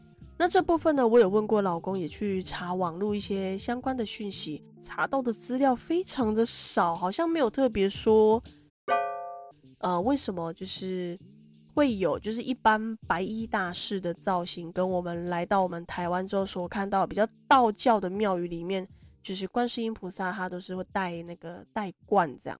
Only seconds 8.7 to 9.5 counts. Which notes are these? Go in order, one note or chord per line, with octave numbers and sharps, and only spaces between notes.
G#4 C5 C#5 F5 A5 D6